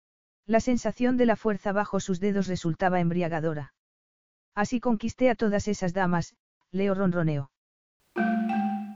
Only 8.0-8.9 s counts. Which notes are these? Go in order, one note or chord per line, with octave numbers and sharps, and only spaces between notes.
G3 A3 F4
G#3 G5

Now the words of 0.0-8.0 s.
La sensación de la fuerza bajo sus dedos resultaba embriagadora. Así conquisté a todas esas damas, Leo ronroneó.